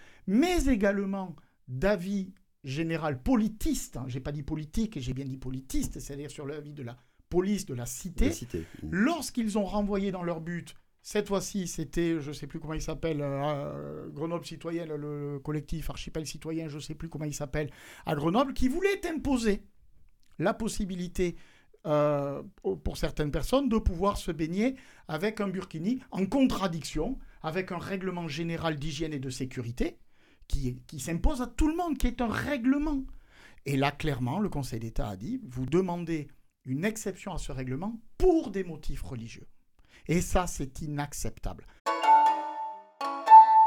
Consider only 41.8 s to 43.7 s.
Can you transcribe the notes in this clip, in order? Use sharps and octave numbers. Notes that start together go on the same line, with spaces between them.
E4 A4 B4 C#5
D4 A4 F5 F#5
G3 D#4
C#4 E4
A3 A4 A5